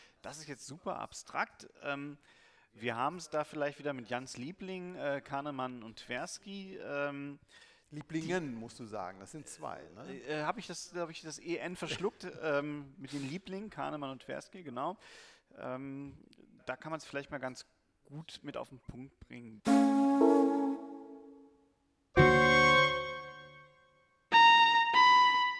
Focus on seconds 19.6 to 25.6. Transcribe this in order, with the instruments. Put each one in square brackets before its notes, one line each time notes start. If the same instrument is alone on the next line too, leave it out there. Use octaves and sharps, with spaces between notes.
[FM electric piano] A3 F5 [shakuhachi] C#4
[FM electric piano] E4 A4 A#4
[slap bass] D2 D3 A#3 [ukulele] F#4 [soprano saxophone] C5 [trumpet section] C#5 C6 C#6
[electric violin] A#5
B5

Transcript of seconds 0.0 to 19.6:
Das ist jetzt super abstrakt. Ähm, wir haben es da vielleicht wieder mit Jans Liebling, äh, Kahnemann und Tversky. Ähm, Lieblingen, die, musst du sagen, das sind zwei. Ne? Äh, Habe ich, das, hab ich das EN verschluckt ähm, mit den Lieblingen, Kahnemann und Tversky, genau. Ähm, da kann man es vielleicht mal ganz gut mit auf den Punkt bringen.